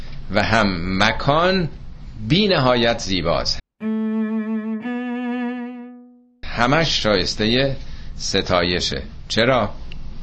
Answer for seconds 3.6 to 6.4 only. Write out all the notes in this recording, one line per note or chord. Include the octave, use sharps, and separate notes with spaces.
A3
B3